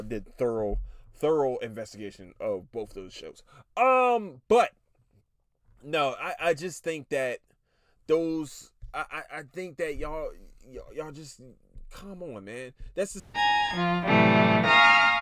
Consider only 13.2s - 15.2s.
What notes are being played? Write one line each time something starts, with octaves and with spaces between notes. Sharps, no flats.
G#5 A#5 G#6
F3 F4
A2 C3 E3 F#3 G3 A3
F5 G#5 A#5 C#6 D#6 F6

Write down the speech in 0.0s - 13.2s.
did thorough thorough investigation of both those shows. Um, but no, I I just think that those I I, I think that y'all y'all just come on, man. That's the